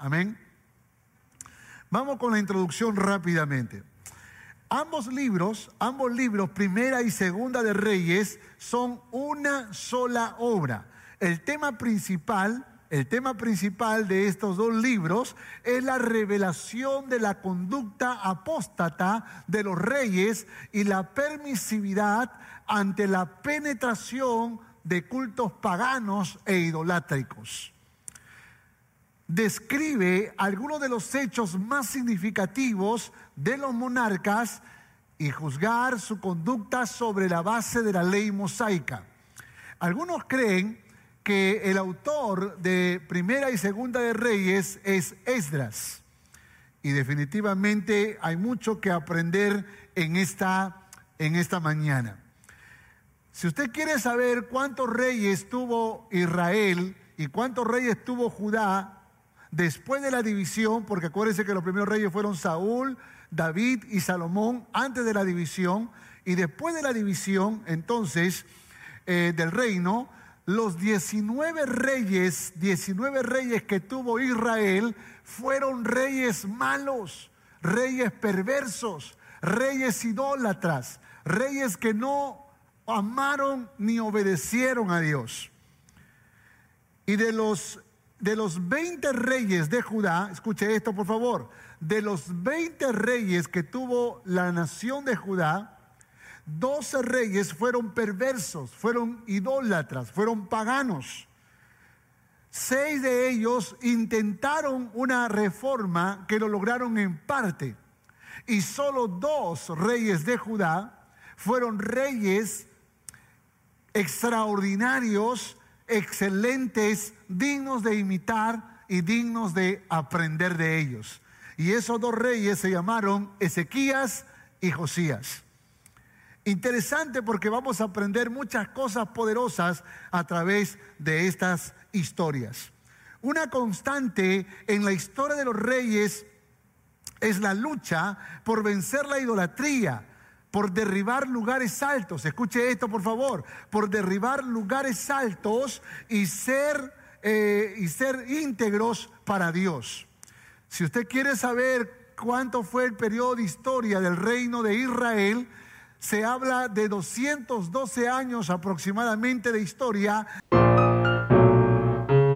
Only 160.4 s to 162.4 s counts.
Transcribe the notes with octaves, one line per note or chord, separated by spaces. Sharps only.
A#1 A#2 F3 C6
D#6
F6
B1 A#2 F#3 A3
C#3